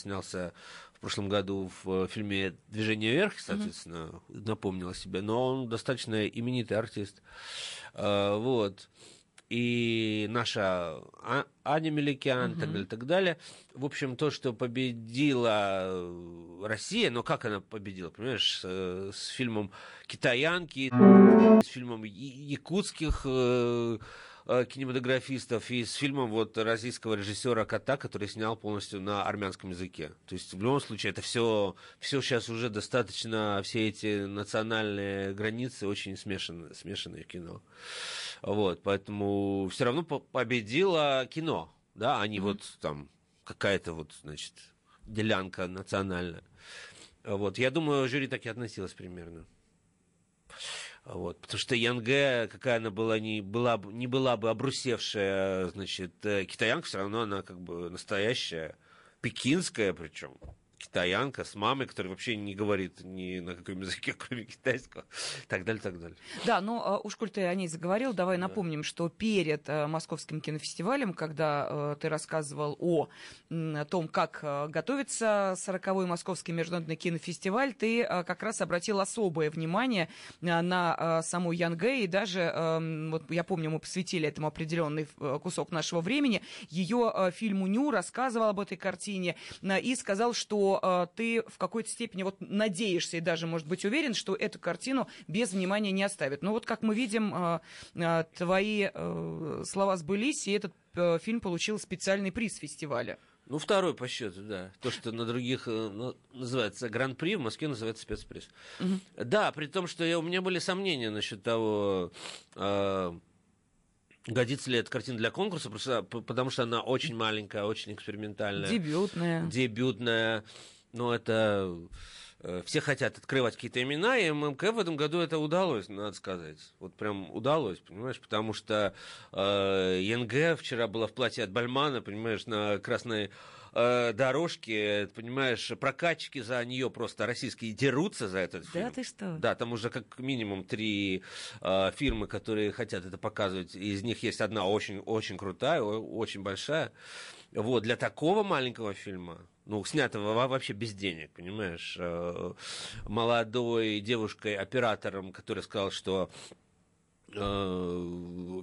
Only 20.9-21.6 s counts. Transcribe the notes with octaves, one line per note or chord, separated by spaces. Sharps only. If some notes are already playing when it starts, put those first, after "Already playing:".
Already playing: B2
G3 A3 C4 F#4
F#3 A3
A3